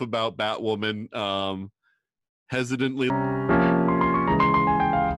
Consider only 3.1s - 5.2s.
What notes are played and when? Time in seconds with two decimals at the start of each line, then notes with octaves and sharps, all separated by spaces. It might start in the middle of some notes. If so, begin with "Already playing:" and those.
Already playing: C3 G3 C#4 A#5
3.49 C3 F3 A#3 C#4
3.88 C6
4.01 C6
4.14 C#6
4.27 C#3 E3 G#3 A#5
4.40 C6
4.54 C6
4.67 G#5
4.80 G5
4.93 F5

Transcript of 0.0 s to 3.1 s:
about Batwoman. Um hesitantly